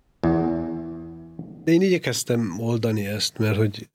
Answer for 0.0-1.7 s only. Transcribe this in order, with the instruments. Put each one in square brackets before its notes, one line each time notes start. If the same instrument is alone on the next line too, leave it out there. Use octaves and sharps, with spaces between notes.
[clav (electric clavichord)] E2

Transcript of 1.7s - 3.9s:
én igyekeztem oldani ezt, mert hogy